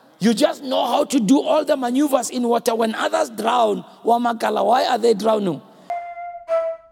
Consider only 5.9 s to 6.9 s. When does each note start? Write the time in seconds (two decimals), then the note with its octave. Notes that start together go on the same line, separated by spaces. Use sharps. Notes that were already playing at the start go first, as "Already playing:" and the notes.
Already playing: F5
6.49 E5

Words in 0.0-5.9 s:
you just know how to do all the maneuvers in water. When others drown, why are they drowning?